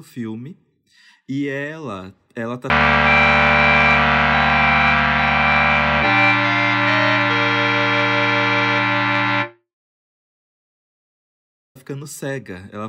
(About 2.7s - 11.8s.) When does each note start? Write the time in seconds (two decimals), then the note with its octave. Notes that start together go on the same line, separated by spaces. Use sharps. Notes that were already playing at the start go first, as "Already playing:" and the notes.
Already playing: D2 D3 G3 A#3
3.04 G5
4.32 G5
5.17 G5
6.01 A#2 G3 D4 G5
6.44 F5
6.86 D#5
7.29 A#4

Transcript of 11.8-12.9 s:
ficando cega. Ela